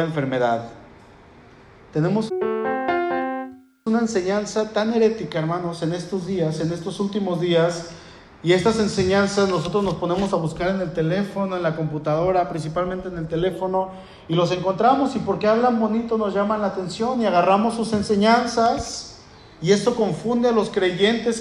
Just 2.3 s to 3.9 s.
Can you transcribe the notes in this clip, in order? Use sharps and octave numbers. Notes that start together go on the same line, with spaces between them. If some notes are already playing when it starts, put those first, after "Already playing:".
Already playing: F#4
A3
C4
F4
C4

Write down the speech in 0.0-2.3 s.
enfermedad. Tenemos